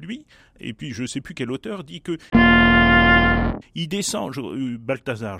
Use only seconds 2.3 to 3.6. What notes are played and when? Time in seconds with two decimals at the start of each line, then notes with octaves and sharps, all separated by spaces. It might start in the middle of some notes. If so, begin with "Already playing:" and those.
2.35 E1 A#3 F4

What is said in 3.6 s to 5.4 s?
il descend, je, euh, Balthazar